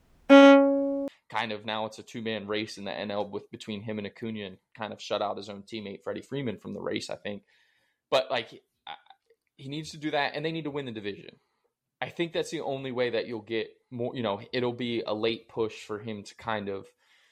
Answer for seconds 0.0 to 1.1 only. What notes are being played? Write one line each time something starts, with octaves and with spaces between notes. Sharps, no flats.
C#4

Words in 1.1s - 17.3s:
kind of now it's a two man race in the NL with between him and Acuna and kind of shut out his own teammate Freddie Freeman from the race, I think. But like he needs to do that, and they need to win the division. I think that's the only way that you'll get more. You know, it'll be a late push for him to kind of,